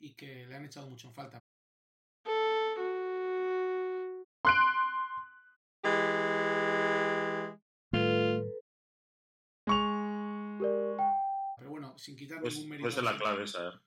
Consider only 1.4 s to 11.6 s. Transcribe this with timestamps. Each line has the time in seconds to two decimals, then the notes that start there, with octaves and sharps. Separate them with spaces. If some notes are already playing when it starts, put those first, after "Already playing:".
2.26 A4
2.80 F#4
4.45 C6 F#6 D7
5.84 E3 G#3 G4
7.93 A2 D#3 G3 A3 F4 A4 B4
9.67 G#3 C#6 F7
10.60 G4 A#4 D5
10.99 G5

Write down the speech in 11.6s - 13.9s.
Pero bueno, sin quitar Pues, ningún mérito. puede ser la clave esa. ¿eh?